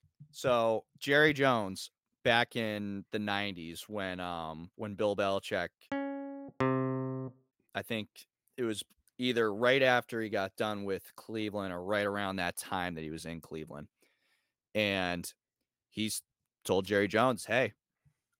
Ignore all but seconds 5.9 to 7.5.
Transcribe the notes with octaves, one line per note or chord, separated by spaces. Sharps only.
C#4
C3